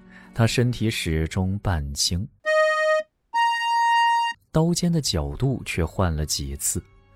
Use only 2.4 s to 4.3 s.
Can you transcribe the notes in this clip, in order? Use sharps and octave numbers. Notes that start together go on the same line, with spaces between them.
D#5
A#5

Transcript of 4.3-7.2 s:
刀尖的角度却换了几次，